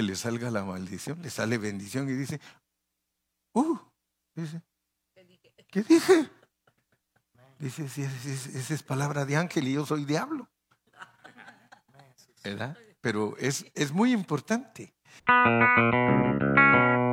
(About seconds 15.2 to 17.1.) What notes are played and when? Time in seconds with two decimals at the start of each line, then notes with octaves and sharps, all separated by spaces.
15.29 B3
15.45 A#2
15.61 B3
15.77 A#2
15.93 B2
16.08 C#2
16.25 C#2
16.41 C#2
16.57 C#4
16.74 B2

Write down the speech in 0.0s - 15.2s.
le salga la maldición, le sale bendición y dice, uh, dice, ¿qué dije? Dice, esa es palabra de ángel y yo soy diablo. ¿Verdad? Pero es, es muy importante.